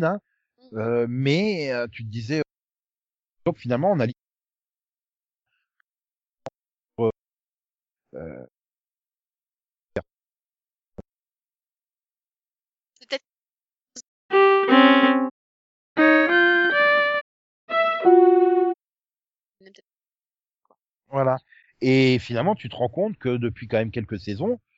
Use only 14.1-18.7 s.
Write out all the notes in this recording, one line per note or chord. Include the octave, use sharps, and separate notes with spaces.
G4
C4 C#4
D#4 C#5
F4 G6
D5
E5
F4 F#4 F#5